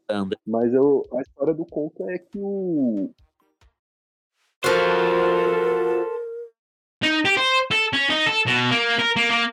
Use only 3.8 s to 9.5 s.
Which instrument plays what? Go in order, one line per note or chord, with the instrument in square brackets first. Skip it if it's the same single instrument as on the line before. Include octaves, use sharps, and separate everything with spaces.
[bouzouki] F3 F#4 [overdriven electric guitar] A4 C5 [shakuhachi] A#4
[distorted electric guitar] D#4
G4
C5
A4
C#4
D#4
A4
B2
A#3
A#4
A#3
A#3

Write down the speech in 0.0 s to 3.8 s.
André. Mas eu, a história do Conca é que o.